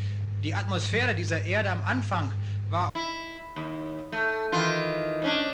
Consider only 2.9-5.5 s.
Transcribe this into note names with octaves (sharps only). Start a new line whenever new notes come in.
E4
D#2
A3
D#3 E3 F4
G#2 C#4 D4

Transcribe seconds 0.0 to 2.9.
Die Atmosphäre dieser Erde am Anfang war